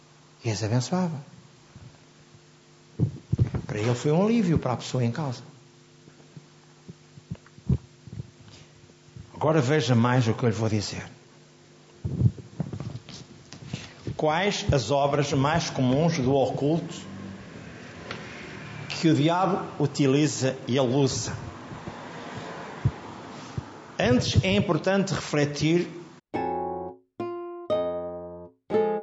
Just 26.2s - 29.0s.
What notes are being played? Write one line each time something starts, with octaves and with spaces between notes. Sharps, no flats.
F2 E4 F#4 C#5 G#5 A5
F4
F2 D#3 D#5
F3 G#3 G#4 A4